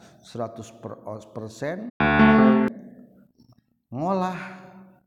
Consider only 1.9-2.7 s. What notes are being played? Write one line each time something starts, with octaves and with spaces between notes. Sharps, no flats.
D2
A3
C3